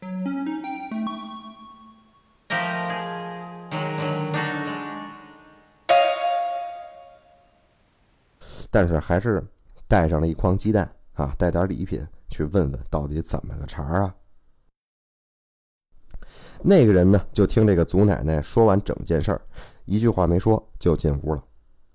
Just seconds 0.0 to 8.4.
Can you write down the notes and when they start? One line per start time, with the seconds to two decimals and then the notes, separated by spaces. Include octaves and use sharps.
0.02 F#3
0.26 C#4
0.46 D#4
0.64 G5
0.91 A3
1.07 C#6
2.50 F3 A3 G4 A#4 D#5
2.90 G#4
3.71 D#3 F#3 G#3 F#4
3.98 D3 D#3 F#3
4.34 D4 D#4 F#4 A4
4.67 G#3
5.89 C#5 D#5 F5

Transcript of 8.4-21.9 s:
但是还是带上了一筐鸡蛋啊，带点礼品去问问到底怎么个茬啊。那个人呢就听这个祖奶奶说完整件事儿。一句话没说就进屋了，